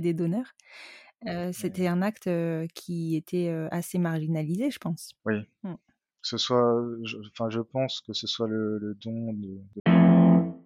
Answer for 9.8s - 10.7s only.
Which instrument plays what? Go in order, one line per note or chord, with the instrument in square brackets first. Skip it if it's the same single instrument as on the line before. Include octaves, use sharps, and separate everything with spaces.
[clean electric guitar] F2 E3 A3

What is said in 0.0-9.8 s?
des donneurs. Euh, c'était un acte euh, qui était euh, assez marginalisé, je pense. Oui. Mm. Que ce soit, je- enfin, je pense que ce soit le, le don de, de